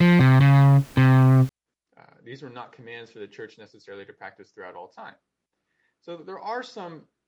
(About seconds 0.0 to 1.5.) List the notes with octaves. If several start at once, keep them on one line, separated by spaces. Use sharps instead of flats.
F3
C3
C#3
C3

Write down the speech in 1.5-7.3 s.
uh, these were not commands for the church necessarily to practice throughout all time. So there are some